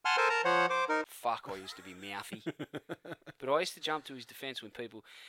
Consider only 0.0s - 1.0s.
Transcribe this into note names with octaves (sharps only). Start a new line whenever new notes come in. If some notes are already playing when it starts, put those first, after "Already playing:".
F#5 G#5 A5 C6 F6
A4 A#4 C5 G#5 A5
A#4 A5 A#5
F3 C5 C#5 F#5
C5 D6
D#4 A#4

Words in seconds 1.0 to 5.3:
Fuck, I used to be mouthy. but I used to jump to his defence when people.